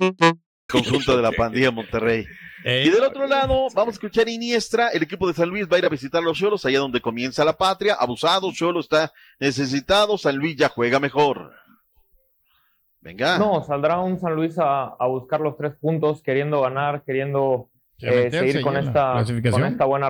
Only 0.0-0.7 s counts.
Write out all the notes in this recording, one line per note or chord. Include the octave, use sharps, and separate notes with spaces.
F#3
E3